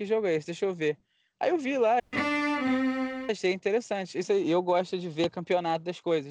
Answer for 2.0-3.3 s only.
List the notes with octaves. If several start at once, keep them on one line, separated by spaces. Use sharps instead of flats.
D4
C4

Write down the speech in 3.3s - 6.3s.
achei interessante. Isso aí, eu gosto de ver campeonato das coisas.